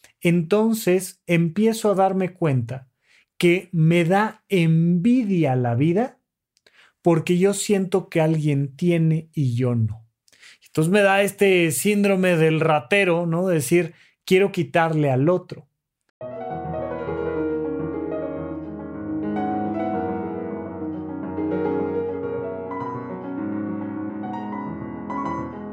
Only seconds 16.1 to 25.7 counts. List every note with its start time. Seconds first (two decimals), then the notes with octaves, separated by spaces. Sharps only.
16.21 B2 D#5
16.31 E5
16.36 A#3 F#5
16.50 E2 F#5
16.65 E2
16.74 D#5
16.78 B2 C#5
16.91 A#3 B4
16.99 A#4
17.07 E2 G#4
17.17 A#4
17.22 E2 B4
17.36 D#3 A#4
17.50 A#3
17.64 C#4
17.79 E2
17.93 D#3 G#4
18.07 A#3 D#5
18.22 C#4 C#5
18.36 E2
18.50 D#3
18.65 G#3
18.79 C#4
18.94 G#2
19.08 D#3
19.23 G#3
19.36 C#4 F#5
19.51 G#2
19.65 E3
19.74 E5
19.79 B3 F#5
19.93 F#2 A#4
20.08 F#2
20.22 E3 G#4
20.37 B3
20.51 F#2
20.66 F#2
20.80 D#3
20.94 F#3
21.09 C#4
21.23 F#2
21.37 D#3 G#4
21.51 F#3 A#4
21.64 C#4 G#4
21.79 F#2
21.94 A#3 A#4
22.09 C#4 G#4
22.22 B2 A#4
22.33 C#5
22.37 B2
22.43 E5
22.51 A#3
22.66 C#4 B5
22.80 B2 B5
22.94 B2
23.10 F#3
23.24 C#4
23.38 G#2
23.52 G#2
23.66 F#3
23.81 C#4
23.96 G#2
24.09 G#2
24.23 B2 F#5
24.33 A#5
24.38 G#3
24.43 A#5
24.52 C#4 B5
24.67 E2
24.81 B2
24.96 G#3
25.10 C#4 B5
25.17 C#6
25.24 E2 B5
25.38 B2
25.53 G#3